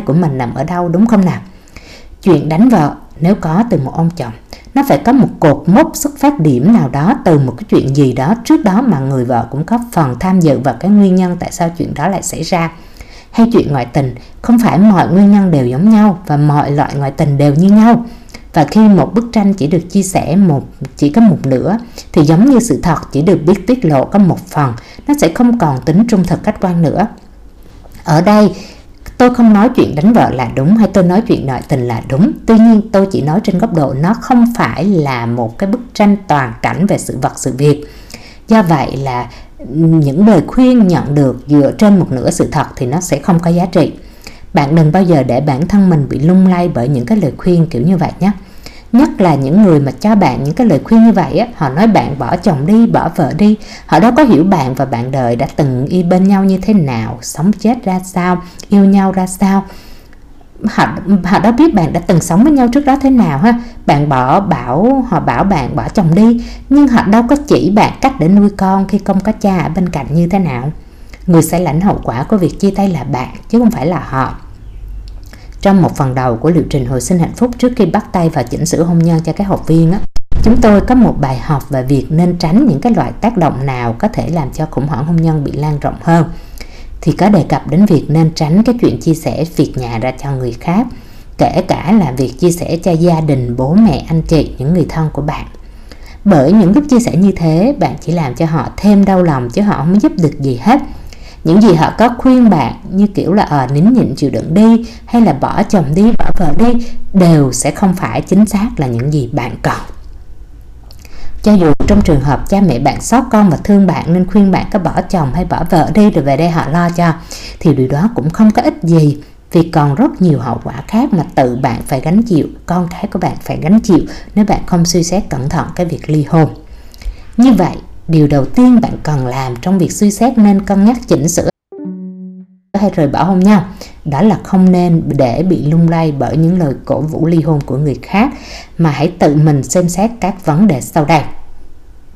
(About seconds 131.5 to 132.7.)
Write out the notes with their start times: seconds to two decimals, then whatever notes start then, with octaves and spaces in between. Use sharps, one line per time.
131.72 G4
131.78 D4
131.85 F#3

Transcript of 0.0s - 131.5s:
của mình nằm ở đâu đúng không nào? Chuyện đánh vợ nếu có từ một ông chồng nó phải có một cột mốc xuất phát điểm nào đó từ một cái chuyện gì đó trước đó mà người vợ cũng có phần tham dự vào cái nguyên nhân tại sao chuyện đó lại xảy ra. Hay chuyện ngoại tình không phải mọi nguyên nhân đều giống nhau và mọi loại ngoại tình đều như nhau và khi một bức tranh chỉ được chia sẻ một, chỉ có một nửa, thì giống như sự thật chỉ được biết tiết lộ có một phần. Nó sẽ không còn tính trung thực khách quan nữa. Ở đây, tôi không nói chuyện đánh vợ là đúng hay tôi nói chuyện nội tình là đúng. Tuy nhiên, tôi chỉ nói trên góc độ nó không phải là một cái bức tranh toàn cảnh về sự vật, sự việc. Do vậy là những lời khuyên nhận được dựa trên một nửa sự thật thì nó sẽ không có giá trị. Bạn đừng bao giờ để bản thân mình bị lung lay bởi những cái lời khuyên kiểu như vậy nhé nhất là những người mà cho bạn những cái lời khuyên như vậy á, họ nói bạn bỏ chồng đi, bỏ vợ đi. Họ đâu có hiểu bạn và bạn đời đã từng y bên nhau như thế nào, sống chết ra sao, yêu nhau ra sao. Họ họ đã biết bạn đã từng sống với nhau trước đó thế nào ha. Bạn bỏ bảo, họ bảo bạn bỏ chồng đi, nhưng họ đâu có chỉ bạn cách để nuôi con khi không có cha ở bên cạnh như thế nào. Người sẽ lãnh hậu quả của việc chia tay là bạn, chứ không phải là họ trong một phần đầu của liệu trình hồi sinh hạnh phúc trước khi bắt tay vào chỉnh sửa hôn nhân cho các học viên á, chúng tôi có một bài học về việc nên tránh những cái loại tác động nào có thể làm cho khủng hoảng hôn nhân bị lan rộng hơn. Thì có đề cập đến việc nên tránh cái chuyện chia sẻ việc nhà ra cho người khác kể cả là việc chia sẻ cho gia đình bố mẹ anh chị những người thân của bạn. Bởi những lúc chia sẻ như thế bạn chỉ làm cho họ thêm đau lòng chứ họ không giúp được gì hết những gì họ có khuyên bạn như kiểu là ờ à, nín nhịn chịu đựng đi hay là bỏ chồng đi bỏ vợ đi đều sẽ không phải chính xác là những gì bạn cần. Cho dù trong trường hợp cha mẹ bạn sót con và thương bạn nên khuyên bạn có bỏ chồng hay bỏ vợ đi rồi về đây họ lo cho thì điều đó cũng không có ích gì vì còn rất nhiều hậu quả khác mà tự bạn phải gánh chịu con cái của bạn phải gánh chịu nếu bạn không suy xét cẩn thận cái việc ly hôn. Như vậy điều đầu tiên bạn cần làm trong việc suy xét nên cân nhắc chỉnh sửa